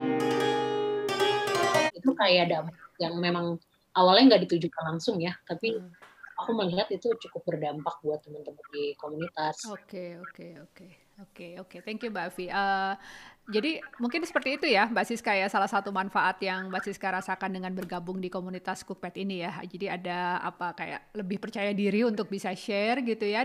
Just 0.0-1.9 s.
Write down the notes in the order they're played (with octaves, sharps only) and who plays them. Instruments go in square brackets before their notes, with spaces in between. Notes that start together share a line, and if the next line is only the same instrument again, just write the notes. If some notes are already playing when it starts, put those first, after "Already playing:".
Already playing: [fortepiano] C3 D#3 A#3
[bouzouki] G#4
G4
G#4
G4
G#4
G4
F4
G4
D#4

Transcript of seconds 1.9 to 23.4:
Itu kayak ada yang memang awalnya nggak ditujukan langsung ya, tapi hmm. aku melihat itu cukup berdampak buat teman-teman di komunitas. Oke, okay, oke, okay, oke. Okay. Oke, okay, oke. Okay. Thank you, Mbak Avi. Uh, jadi mungkin seperti itu ya, Mbak Siska ya, salah satu manfaat yang Mbak Siska rasakan dengan bergabung di komunitas Cookpad ini ya. Jadi ada apa kayak lebih percaya diri untuk bisa share gitu ya.